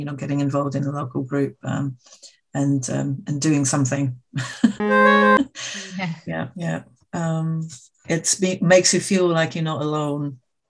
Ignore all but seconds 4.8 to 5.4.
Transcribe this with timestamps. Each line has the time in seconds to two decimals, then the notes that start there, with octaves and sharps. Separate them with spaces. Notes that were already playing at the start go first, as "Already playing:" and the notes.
Already playing: G#3
4.89 C5
5.05 C#5
5.21 C5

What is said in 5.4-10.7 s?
yeah, yeah, yeah. Um, it makes you feel like you're not alone.